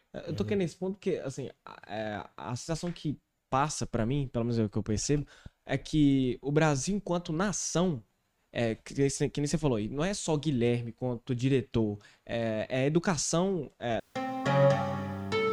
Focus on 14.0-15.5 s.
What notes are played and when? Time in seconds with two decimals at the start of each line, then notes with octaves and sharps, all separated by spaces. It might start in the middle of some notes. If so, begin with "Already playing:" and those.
14.15 C4
14.46 C#3 F#3 C#4
14.70 G2
15.32 A4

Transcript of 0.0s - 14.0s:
Eu tô querendo nesse ponto porque, assim, a, é, a sensação que passa pra mim, pelo menos é o que eu percebo, é que o Brasil, enquanto nação, é, que, que nem você falou, não é só Guilherme quanto diretor, é, é a educação é,